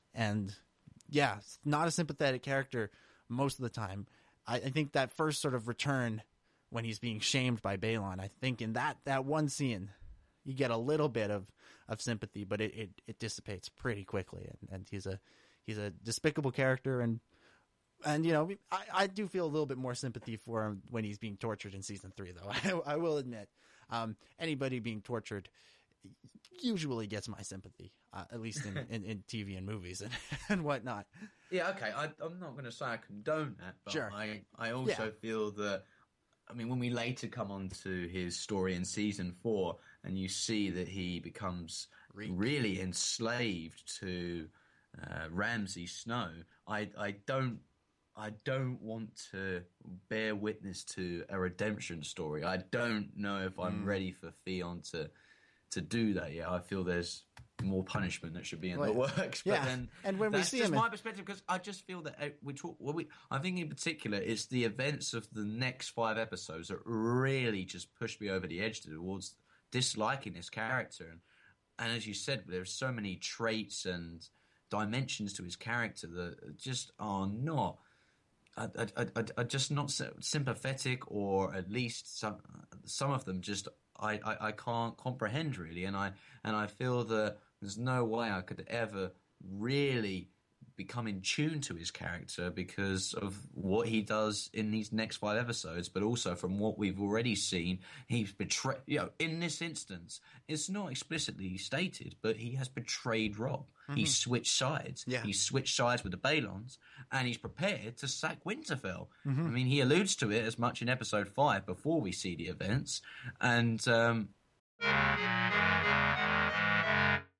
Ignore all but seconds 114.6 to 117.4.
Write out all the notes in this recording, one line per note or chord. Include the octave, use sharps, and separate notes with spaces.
D#2 C#3 G#3 A#4
A#2 F#3 G#4
F#2 E3 G#3 G#4
E2 C#3 G#3 G#4
E2 D#3 G#3 F#5
G#2 E3 G#3 D#5
F#2 C#3 G#3 E5